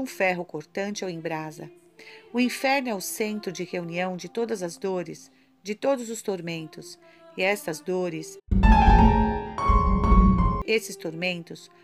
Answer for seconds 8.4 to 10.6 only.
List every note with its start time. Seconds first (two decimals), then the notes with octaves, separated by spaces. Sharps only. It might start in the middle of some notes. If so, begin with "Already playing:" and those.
8.51 F#3
8.63 A3 A5
8.72 G#5
8.82 G5
8.87 A#3
8.89 A5
8.98 A3 A#5
9.58 C#6
9.68 G#3 C6
9.86 G3
10.03 G#3 C#6
10.11 G3
10.20 F#3
10.29 F3
10.38 E3 C6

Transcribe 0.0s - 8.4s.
ferro cortante ou em brasa. O inferno é o centro de reunião de todas as dores, de todos os tormentos. E estas dores,